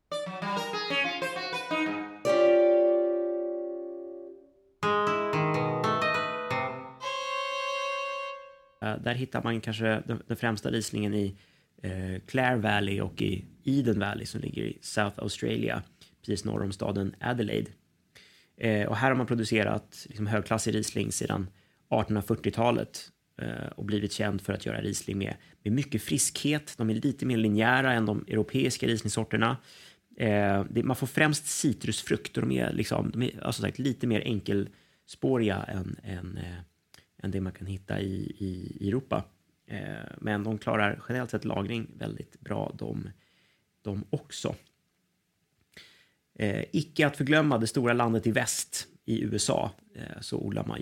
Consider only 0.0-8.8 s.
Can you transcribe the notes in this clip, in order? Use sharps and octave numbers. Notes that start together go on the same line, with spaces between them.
D5
F#3
G3
A#4
G#4
C#4
F4
C5
F#4
B4
D#4
G#2
C#4 F4 G4 D5
G#3
E4
D#3
B2
A3
D#5
B4
C3
C5 C#5